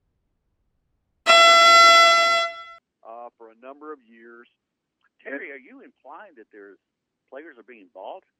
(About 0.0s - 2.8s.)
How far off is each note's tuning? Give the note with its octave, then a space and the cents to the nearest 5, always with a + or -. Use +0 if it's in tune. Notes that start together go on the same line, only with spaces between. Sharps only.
E5 +40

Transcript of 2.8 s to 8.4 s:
uh, for a number of years. Terry, are you implying that there's players are being bought